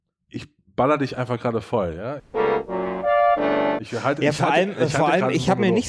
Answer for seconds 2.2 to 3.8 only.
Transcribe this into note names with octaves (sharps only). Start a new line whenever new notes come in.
C#2 C#3 G3 A#3 B3 A4
F#2 A#2 F#3
D5 F5
G1 E2 G2 A3 C#4 D4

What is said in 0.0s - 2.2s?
Ich baller dich einfach gerade voll, ja?